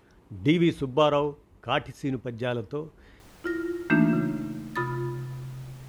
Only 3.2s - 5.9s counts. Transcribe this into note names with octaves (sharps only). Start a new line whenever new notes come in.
E4 F4 A#6
E3 A3 A#3 D4 D#4 F4
C#3
C3 F4 B5 D#6 A6